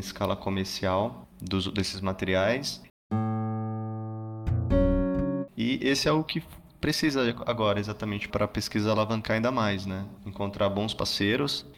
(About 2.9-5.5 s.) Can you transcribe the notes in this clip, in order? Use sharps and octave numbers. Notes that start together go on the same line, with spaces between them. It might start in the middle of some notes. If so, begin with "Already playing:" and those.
A2
F2 A#2
D1 G2 F#3 C#4
C#3 D4